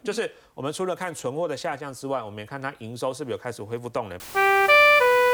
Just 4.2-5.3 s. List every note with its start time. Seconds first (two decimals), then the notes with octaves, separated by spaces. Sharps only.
4.36 G4
4.68 D5
5.01 B4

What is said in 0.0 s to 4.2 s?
就是我们除了看存货的下降之外，我们也看它营收是不是有开始恢复动能。